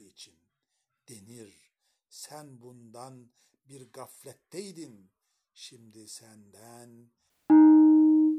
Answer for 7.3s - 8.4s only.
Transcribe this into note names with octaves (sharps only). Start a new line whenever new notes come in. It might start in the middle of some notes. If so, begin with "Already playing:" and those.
D#4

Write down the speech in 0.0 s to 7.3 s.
için denir. Sen bundan bir gafletteydin. Şimdi senden